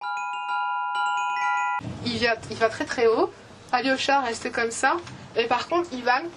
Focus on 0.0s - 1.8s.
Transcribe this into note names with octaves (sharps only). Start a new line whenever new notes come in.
G#5 B5 F6
D#7
F7
G#5 B5 F6
G#5 B5 F6 F#7
F7
D#7
D#7
B6
G#5 B5 F6 D7
D#7